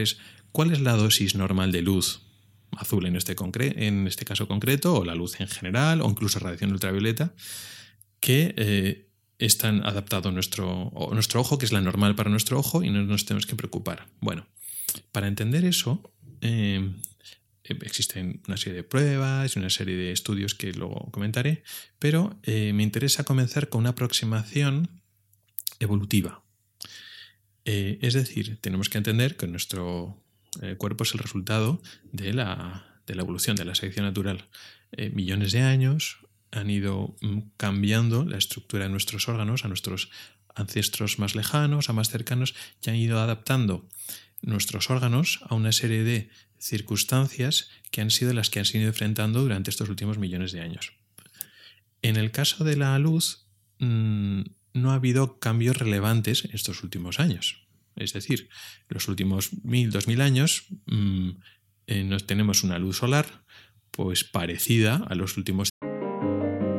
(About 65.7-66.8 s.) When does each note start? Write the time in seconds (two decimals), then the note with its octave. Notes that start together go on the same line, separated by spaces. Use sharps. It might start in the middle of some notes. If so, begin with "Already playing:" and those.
65.82 D3 G#3 C4
66.01 G3 A#3
66.21 G2 G#3 C4
66.40 A#3 D4
66.60 G3 C4 D#4